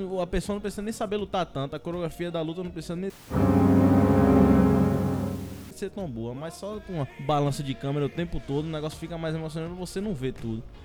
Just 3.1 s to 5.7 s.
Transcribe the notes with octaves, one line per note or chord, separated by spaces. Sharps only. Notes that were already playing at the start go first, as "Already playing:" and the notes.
D2 G2 C#3 F#3 G#3 C4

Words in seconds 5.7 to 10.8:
ser tão boa, mas só com uma balança de câmera o tempo todo, o negócio fica mais emocionante, você não vê tudo.